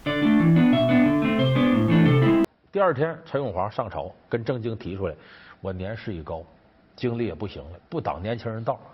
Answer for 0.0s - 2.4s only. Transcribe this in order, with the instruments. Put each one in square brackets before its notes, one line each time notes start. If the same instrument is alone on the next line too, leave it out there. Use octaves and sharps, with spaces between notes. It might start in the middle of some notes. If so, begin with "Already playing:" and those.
[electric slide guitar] D3 D5
A3 D4
E3
B3 D4
B2 E5
B3 D4
D3
A3 C4
C3 C5
G#3 B3 D4
A2
E3 A3 D4
C3 A4
G#3 C4 E4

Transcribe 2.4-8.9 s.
第二天陈永华上朝跟郑经提出来，我年事已高，精力也不行了，不挡年轻人道，